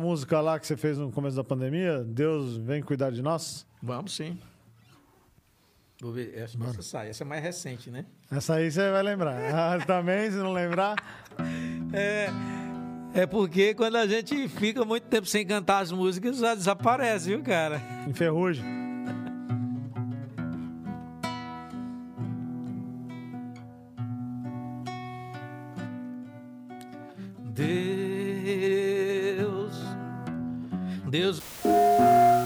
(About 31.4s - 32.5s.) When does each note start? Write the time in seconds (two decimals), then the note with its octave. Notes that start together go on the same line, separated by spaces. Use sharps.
31.64 G#3 F5
31.98 B2